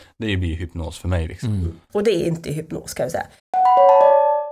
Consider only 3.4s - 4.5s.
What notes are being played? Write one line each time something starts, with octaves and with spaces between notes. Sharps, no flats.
F#5
B5
C#5
A5
D5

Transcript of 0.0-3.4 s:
Det blir ju hypnos för mig liksom. och det är inte hypnos kan jag säga.